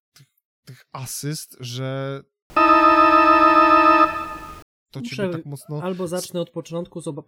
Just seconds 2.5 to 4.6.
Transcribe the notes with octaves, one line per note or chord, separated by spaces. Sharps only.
D#4 E4 D#5 A5 E6